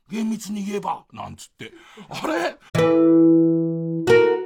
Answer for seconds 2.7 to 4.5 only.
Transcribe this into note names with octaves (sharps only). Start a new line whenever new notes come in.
E3 B4
F#4 A#4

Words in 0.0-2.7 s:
厳密に言えば、なんつって。あれ？